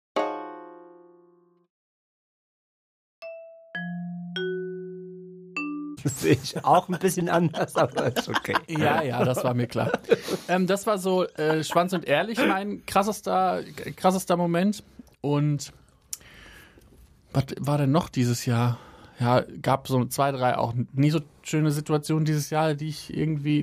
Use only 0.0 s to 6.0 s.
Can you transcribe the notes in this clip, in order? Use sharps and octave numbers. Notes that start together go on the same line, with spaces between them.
F3 D#4 F#4 G#4 C#5
E5
F3
F#4
D4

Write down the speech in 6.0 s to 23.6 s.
Sehe ich auch ein bisschen anders, aber ist okay. Ja, ja, das war mir klar. ähm, das war so äh, Schwanz und Ehrlich mein krassester, krassester Moment. Und was war denn noch dieses Jahr? Ja, gab so zwei, drei auch nie so schöne Situationen dieses Jahr, die ich irgendwie,